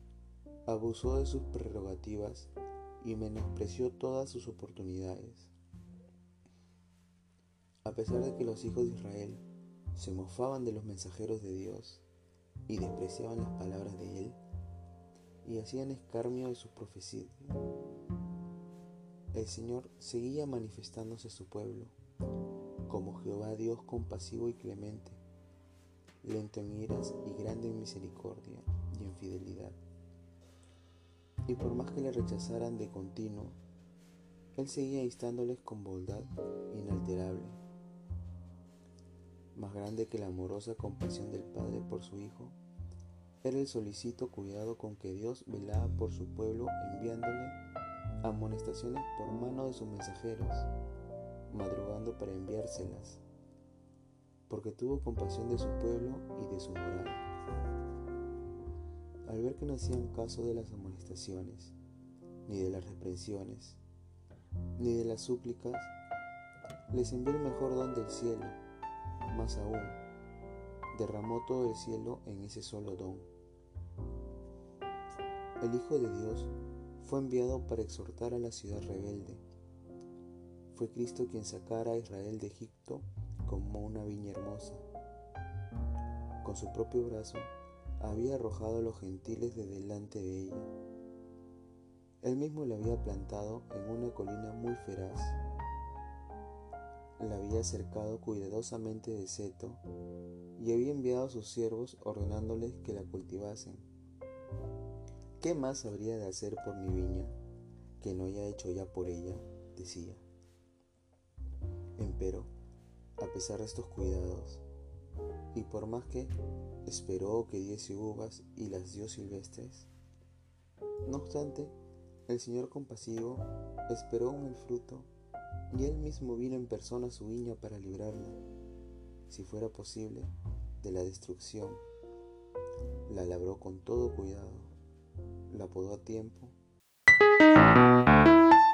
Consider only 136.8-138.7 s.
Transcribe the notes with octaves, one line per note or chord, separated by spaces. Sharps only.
B6
G#4
D#4
A1
B2
D2
E4
A5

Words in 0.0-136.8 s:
abusó de sus prerrogativas y menospreció todas sus oportunidades. A pesar de que los hijos de Israel se mofaban de los mensajeros de Dios y despreciaban las palabras de Él, y hacían escarmio de sus profecías, el Señor seguía manifestándose a su pueblo, como Jehová Dios compasivo y clemente, lento en iras y grande en misericordia y en fidelidad. Y por más que le rechazaran de continuo, Él seguía instándoles con bondad inalterable, más grande que la amorosa compasión del Padre por su Hijo, era el solicito cuidado con que Dios velaba por su pueblo enviándole amonestaciones por mano de sus mensajeros, madrugando para enviárselas, porque tuvo compasión de su pueblo y de su moral. Al ver que no hacían caso de las amonestaciones, ni de las reprensiones, ni de las súplicas, les envió el mejor don del cielo, más aún, derramó todo el cielo en ese solo don. El Hijo de Dios fue enviado para exhortar a la ciudad rebelde. Fue Cristo quien sacara a Israel de Egipto como una viña hermosa. Con su propio brazo había arrojado a los gentiles de delante de ella. Él mismo la había plantado en una colina muy feraz. La había cercado cuidadosamente de seto y había enviado a sus siervos ordenándoles que la cultivasen ¿Qué más habría de hacer por mi viña que no haya hecho ya por ella? decía. Empero, a pesar de estos cuidados, y por más que esperó que diese uvas y las dio silvestres, no obstante, el Señor compasivo esperó un el fruto, y él mismo vino en persona a su viña para librarla, si fuera posible, de la destrucción. La labró con todo cuidado la podó a tiempo